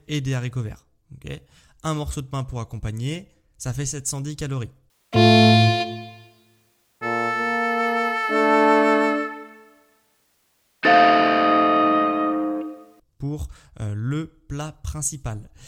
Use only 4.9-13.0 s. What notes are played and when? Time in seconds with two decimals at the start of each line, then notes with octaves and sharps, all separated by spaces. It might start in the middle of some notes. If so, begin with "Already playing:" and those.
5.15 A2 A3 F4
7.02 A#2 A4
7.38 A#3
8.30 A3 D4
10.85 D#4 A4 C5 D#5 F5 A6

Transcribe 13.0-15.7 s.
pour euh, le plat principal.